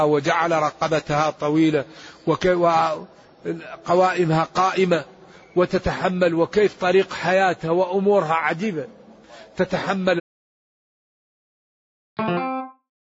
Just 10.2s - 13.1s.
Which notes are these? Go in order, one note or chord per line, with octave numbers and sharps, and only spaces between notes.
A3
F3
C4